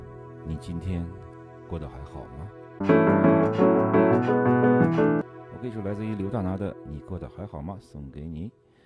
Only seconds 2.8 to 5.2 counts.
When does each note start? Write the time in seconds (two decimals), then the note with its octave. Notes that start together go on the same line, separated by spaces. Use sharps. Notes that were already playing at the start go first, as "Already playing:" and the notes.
Already playing: G2
2.89 E3 A3 C#4 E4
3.07 G2
3.24 E3 A3 C#4 E4
3.41 A2
3.58 F#3 A3 C#4 E4
3.76 A2
3.94 F#3 A3 C#4 E4
4.11 B2
4.28 G#3 B3
4.45 B2
4.62 G#3 B3
4.80 E3
4.98 A3 D4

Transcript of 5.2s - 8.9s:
我给一首来自于刘大拿的《你过得还好吗》送给你。